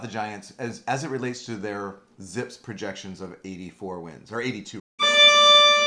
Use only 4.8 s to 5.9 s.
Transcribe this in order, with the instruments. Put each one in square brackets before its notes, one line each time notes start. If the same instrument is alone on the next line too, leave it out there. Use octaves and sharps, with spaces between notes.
[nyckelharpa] D5 D6